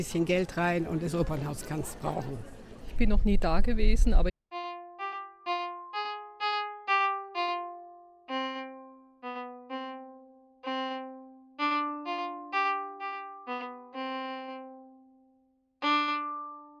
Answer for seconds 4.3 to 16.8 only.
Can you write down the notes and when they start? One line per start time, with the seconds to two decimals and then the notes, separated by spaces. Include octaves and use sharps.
4.52 F4
4.99 G4
5.47 F4
5.93 G#4
6.40 G#4
6.88 G4
7.35 F4
8.29 C4
9.23 B3
9.70 C4
10.64 C4
11.59 D4
12.06 F4
12.53 G4
13.00 G4
13.47 B3
13.94 C4
15.82 D4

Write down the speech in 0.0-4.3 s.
bisschen Geld rein und das Opernhaus kann es brauchen. Ich bin noch nie da gewesen, aber